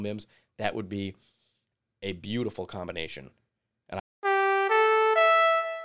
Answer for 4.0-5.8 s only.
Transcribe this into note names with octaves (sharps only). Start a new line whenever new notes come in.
G4
A4
E5